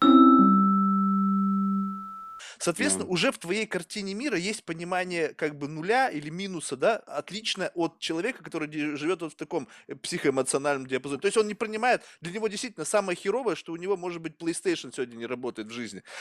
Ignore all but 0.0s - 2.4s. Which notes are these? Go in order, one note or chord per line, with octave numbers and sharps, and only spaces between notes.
C4 C#4 E4 E6
G3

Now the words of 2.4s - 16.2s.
Соответственно, Да. уже в твоей картине мира есть понимание как бы нуля или минуса, да, отлично от человека, который живет вот в таком психоэмоциональном диапазоне. То есть он не принимает, для него действительно самое херовое, что у него, может быть, PlayStation сегодня не работает в жизни.